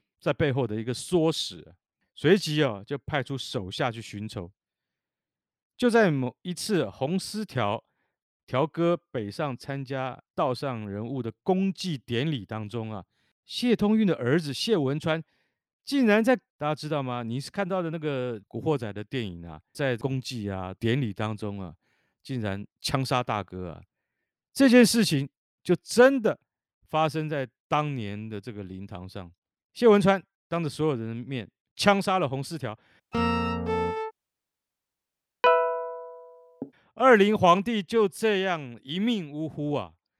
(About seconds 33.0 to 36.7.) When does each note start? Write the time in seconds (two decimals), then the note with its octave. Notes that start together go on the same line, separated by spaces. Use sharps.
33.15 F2 A#3 A#5 E6
33.67 A4
35.44 B4 E5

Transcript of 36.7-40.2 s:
二林皇帝就这样一命呜呼啊！